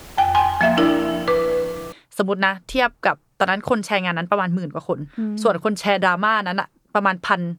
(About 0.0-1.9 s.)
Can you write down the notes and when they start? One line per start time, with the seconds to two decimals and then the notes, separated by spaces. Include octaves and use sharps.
0.18 F2 G5 G#5
0.34 G#5 C6
0.61 F3 A#3 E5
0.77 D4 E4 A#4 D5
1.28 B4 D6